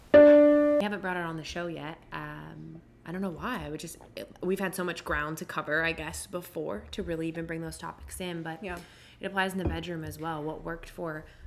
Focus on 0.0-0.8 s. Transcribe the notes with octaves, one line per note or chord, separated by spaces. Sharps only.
D4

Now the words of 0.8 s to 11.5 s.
haven't brought it on the show yet. Um, I don't know why. I would just we've had so much ground to cover, I guess, before to really even bring those topics in. But Yeah. It applies in the bedroom as well. What worked for,